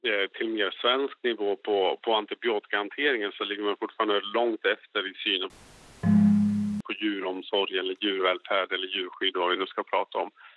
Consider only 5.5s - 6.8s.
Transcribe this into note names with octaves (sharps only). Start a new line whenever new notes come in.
G#2 F3 G#3